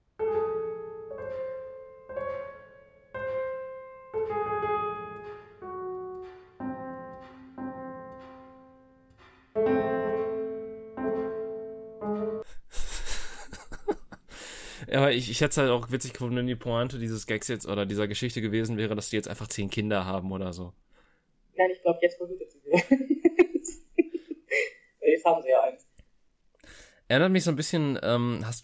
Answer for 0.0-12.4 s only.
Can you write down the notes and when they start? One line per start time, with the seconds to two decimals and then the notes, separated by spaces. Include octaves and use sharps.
0.19 A4
0.27 G#4
0.35 A4
1.11 C#5
1.18 C5
2.09 C5
2.16 C#5
3.14 C5
4.14 A4
4.30 G#4
4.46 G#4
4.62 G#4
5.62 F#4
6.60 C4
7.58 C4
9.55 A3
9.66 C4
9.77 A3
10.05 A3
10.97 C4
11.03 A3
12.01 G#3
12.19 A3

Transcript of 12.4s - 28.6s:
ja, aber ich, ich hätte es halt auch witzig gefunden, wenn die Pointe dieses Gags jetzt oder dieser Geschichte gewesen wäre, dass die jetzt einfach zehn Kinder haben oder so. Nein, ich glaube, jetzt verhütet sie sie. Jetzt haben sie ja eins. Erinnert mich so ein bisschen, ähm, hast